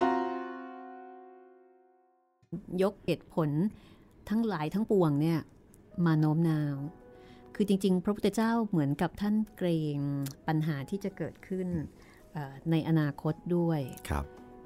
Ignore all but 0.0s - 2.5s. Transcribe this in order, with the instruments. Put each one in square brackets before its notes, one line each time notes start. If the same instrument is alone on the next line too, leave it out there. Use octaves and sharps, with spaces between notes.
[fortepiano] C4 F4 F#4 A#5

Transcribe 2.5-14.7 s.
ยกเหตุผลทั้งหลายทั้งปวงเนี่ยมาโน้มน้าวคือจริง ๆ พระพุทธเจ้าเหมือนกับท่านเกรงปัญหาที่จะเกิดขึ้นเอ่อในอนาคตด้วยครับ